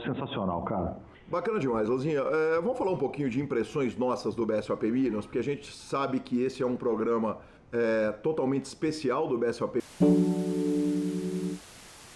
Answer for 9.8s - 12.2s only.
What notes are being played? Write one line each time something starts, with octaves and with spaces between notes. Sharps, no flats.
F3 F#3 D4 F#4 A4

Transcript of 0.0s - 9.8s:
Sensacional, cara. Bacana demais, Lozinha. É, vamos falar um pouquinho de impressões nossas do BSOP Millions, porque a gente sabe que esse é um programa é, totalmente especial do BSOP